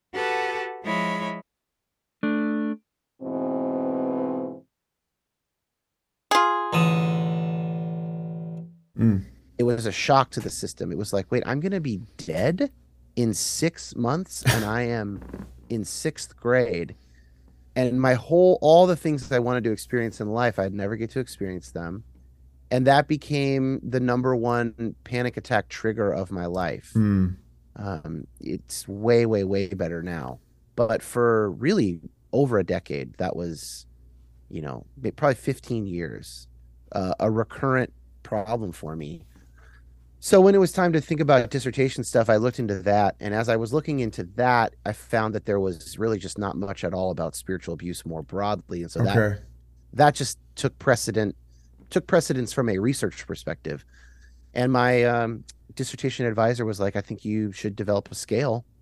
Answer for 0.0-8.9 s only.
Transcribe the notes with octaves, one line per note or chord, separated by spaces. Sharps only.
F#4 G4 A4 B4 F#5 A5
F3 G#3 E4 C#5 D#5 B5
A3 D4
G#2 B2 E3 C4
F4 G#4
A1 D3 D#6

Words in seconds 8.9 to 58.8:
Mm. It was a shock to the system. It was like, wait, I'm going to be dead in six months, and I am in sixth grade. And my whole, all the things that I wanted to experience in life, I'd never get to experience them. And that became the number one panic attack trigger of my life. Hmm. Um, it's way, way, way better now. But for really over a decade, that was, you know, probably 15 years, uh, a recurrent problem for me. So when it was time to think about dissertation stuff, I looked into that. And as I was looking into that, I found that there was really just not much at all about spiritual abuse more broadly. And so that okay that just took precedent took precedence from a research perspective and my um, dissertation advisor was like i think you should develop a scale